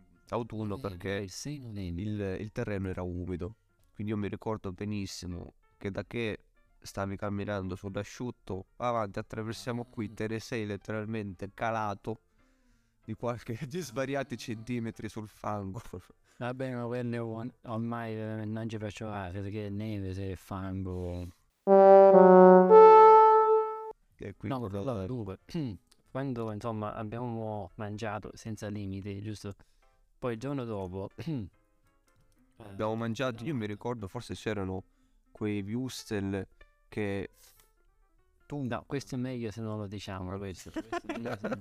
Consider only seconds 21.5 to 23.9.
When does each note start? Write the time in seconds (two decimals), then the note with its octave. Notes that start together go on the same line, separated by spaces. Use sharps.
21.68 G3
22.14 F#3
22.71 A4